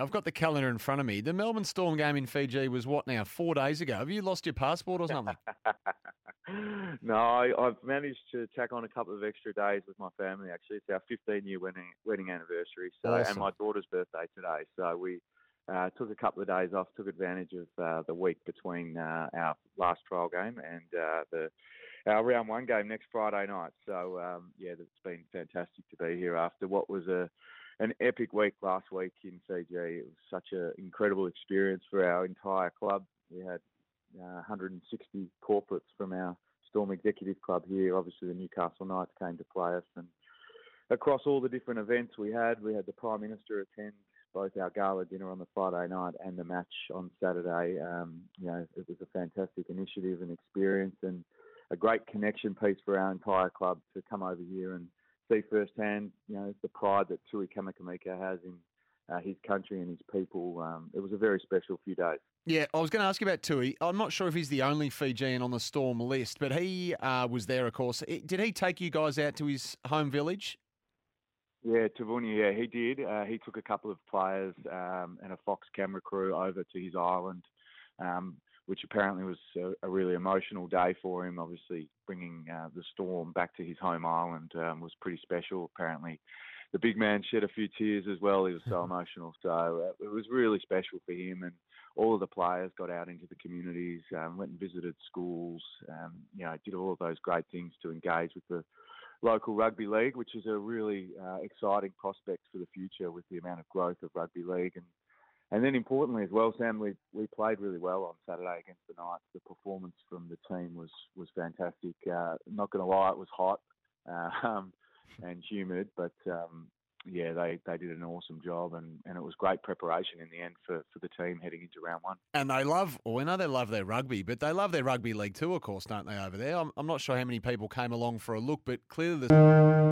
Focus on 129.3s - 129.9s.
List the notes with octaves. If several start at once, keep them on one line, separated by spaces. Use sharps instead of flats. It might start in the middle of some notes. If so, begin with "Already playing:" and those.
Already playing: D#3